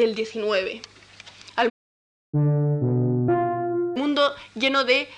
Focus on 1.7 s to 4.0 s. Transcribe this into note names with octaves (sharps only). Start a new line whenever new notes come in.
D3
B2
F4